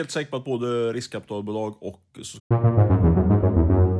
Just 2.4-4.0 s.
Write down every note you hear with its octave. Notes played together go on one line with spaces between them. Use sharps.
A#2
A#2
G#2
F#2
E2
F#2
G#2
F#2
E2
F#2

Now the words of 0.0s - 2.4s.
helt säker på att både riskkapitalbolag och så